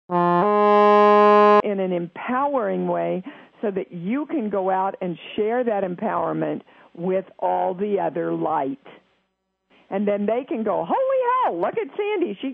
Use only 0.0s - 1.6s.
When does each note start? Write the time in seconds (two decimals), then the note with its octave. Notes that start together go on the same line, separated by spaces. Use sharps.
0.11 F3
0.42 G#3